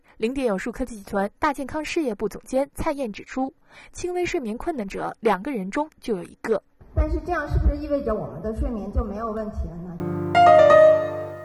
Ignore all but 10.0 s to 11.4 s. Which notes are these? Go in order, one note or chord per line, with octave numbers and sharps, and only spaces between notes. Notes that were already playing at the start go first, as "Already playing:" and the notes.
Already playing: G2 D3 F3
F5
D#5
D5
D#5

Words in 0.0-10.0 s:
零点有数科技集团大健康事业部总监蔡燕指出，轻微睡眠困难者两个人中就有一个。但是这样是不是意味着我们的睡眠就没有问题了呢？